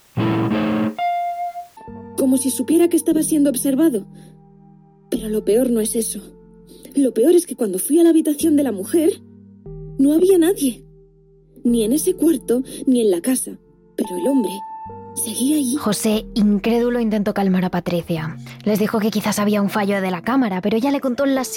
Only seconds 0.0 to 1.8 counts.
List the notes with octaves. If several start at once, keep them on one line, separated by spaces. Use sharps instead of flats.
A#2 F#3 G#3 C#4 E4 A4
A3 D#4 G#4 C5 C#5
F5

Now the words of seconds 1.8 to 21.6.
como si supiera que estaba siendo observado. Pero lo peor no es eso. Lo peor es que cuando fui a la habitación de la mujer, no había nadie. Ni en ese cuarto, ni en la casa. Pero el hombre seguía allí. José, incrédulo, intentó calmar a Patricia. Les dijo que quizás había un fallo de la cámara, pero ella le contó las